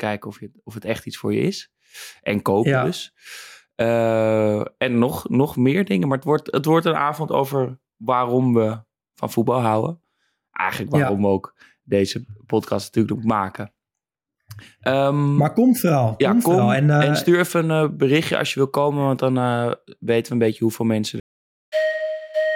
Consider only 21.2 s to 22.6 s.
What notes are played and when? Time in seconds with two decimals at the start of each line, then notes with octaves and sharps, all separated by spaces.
21.73 D#5
22.35 D#5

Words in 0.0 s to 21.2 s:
kijken of, je, of het echt iets voor je is. En kopen Ja. dus. Eh, en nog, nog meer dingen. Maar het wordt, het wordt een avond over waarom we van voetbal houden. Eigenlijk waarom we ook deze podcast natuurlijk ook maken. Ehm, maar kom vooral. ja, kom vooral. En, en, eh, stuur even een eh, berichtje als je wil komen, want dan eh, weten we een beetje hoeveel mensen